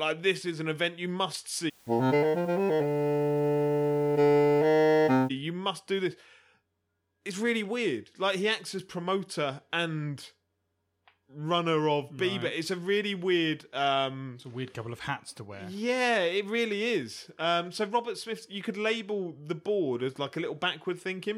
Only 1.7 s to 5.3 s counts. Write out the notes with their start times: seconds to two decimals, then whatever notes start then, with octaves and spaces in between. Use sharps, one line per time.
1.89 A#2
2.00 C3
2.12 D3
2.23 D#3
2.35 F3
2.47 F3
2.57 G3
2.69 D#3
2.81 D3
4.17 D3
4.62 D#3
5.08 C3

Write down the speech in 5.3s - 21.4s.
You must do this. It's really weird. Like he acts as promoter and runner of BIBA. Right. It's a really weird. um it's a weird couple of hats to wear. yeah, it really is. Um, so Robert Smith, you could label the board as like a little backward thinking